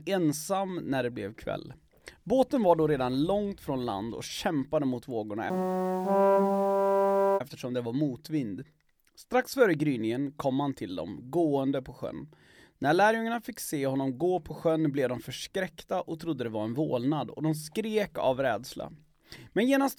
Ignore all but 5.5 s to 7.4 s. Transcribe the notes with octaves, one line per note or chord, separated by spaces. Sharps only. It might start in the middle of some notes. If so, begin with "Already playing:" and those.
Already playing: F#3
G3
G3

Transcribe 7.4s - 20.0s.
eftersom det var motvind. Strax före gryningen kom han till dem, gående på sjön. När lärjungarna fick se honom gå på sjön blev de förskräckta och trodde det var en vålnad och de skrek av rädsla. Men genast